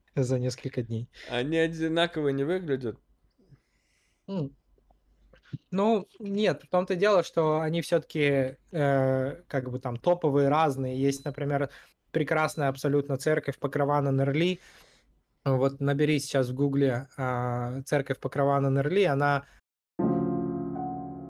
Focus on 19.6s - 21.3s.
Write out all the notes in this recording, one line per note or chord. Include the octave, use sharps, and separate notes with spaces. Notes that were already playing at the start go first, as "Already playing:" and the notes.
D2 C#3 F3
F#5